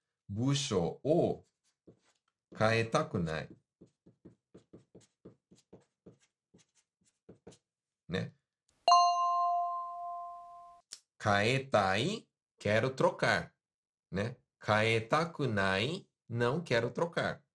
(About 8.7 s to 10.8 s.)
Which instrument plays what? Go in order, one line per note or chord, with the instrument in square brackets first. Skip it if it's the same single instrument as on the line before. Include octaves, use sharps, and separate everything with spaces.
[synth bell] F5 C6